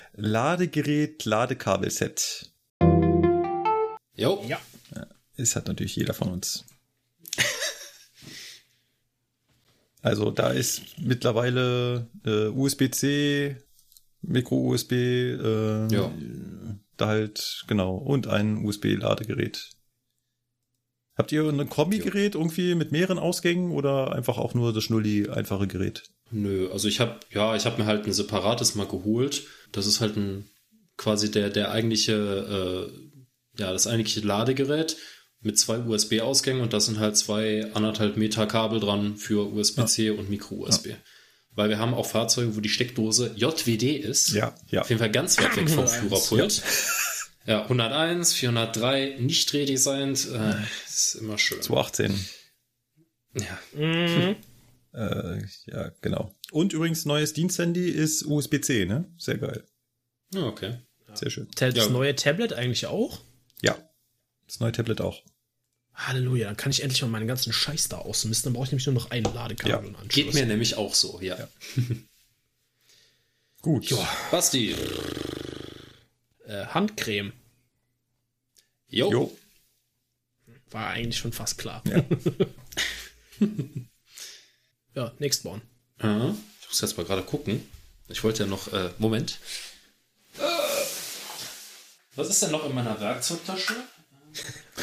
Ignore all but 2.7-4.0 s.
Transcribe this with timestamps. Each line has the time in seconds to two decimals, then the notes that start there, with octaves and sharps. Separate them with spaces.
2.81 F2 E3 G3 F4
3.02 F4
3.23 F4
3.44 G4
3.65 A4